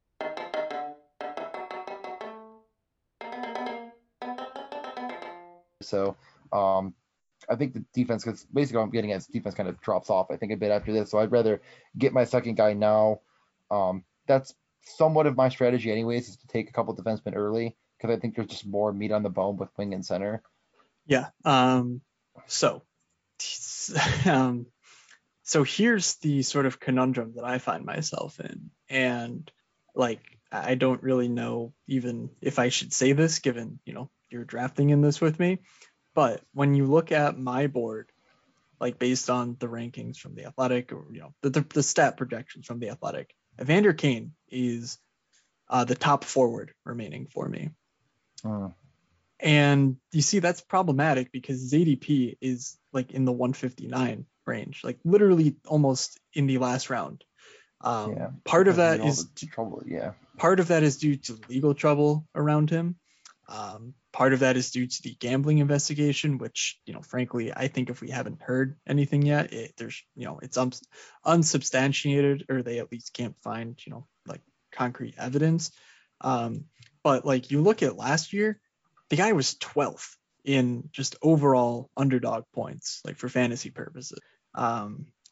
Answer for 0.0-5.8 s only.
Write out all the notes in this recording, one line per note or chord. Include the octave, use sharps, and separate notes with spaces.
D#3
F3
D#3
D3
D3
E3
F#3
F#3
G3
F#3
A3
A#3
B3
A#3
B3
A#3
B3
C4
C#4
D4
C4
B3
F3
F3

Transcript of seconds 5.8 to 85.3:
So, um, I think the defense, because basically I'm getting at is defense kind of drops off, I think, a bit after this. So I'd rather get my second guy now. Um, that's somewhat of my strategy, anyways, is to take a couple defensemen early because I think there's just more meat on the bone with wing and center. Yeah. Um, so, um, so here's the sort of conundrum that I find myself in. And like, I don't really know even if I should say this, given, you know, you're drafting in this with me. But when you look at my board, like based on the rankings from the Athletic, or you know the the, the stat projections from the Athletic, Evander Kane is uh, the top forward remaining for me. Uh. And you see that's problematic because ADP is like in the 159 range, like literally almost in the last round. Um, Yeah. Part of that is that all is the trouble. Yeah. part of that is due to legal trouble around him. Um, part of that is due to the gambling investigation, which you know, frankly, I think if we haven't heard anything yet, it, there's you know, it's unsubstantiated, or they at least can't find you know like concrete evidence. Um, but like you look at last year, the guy was 12th in just overall underdog points, like for fantasy purposes. Um,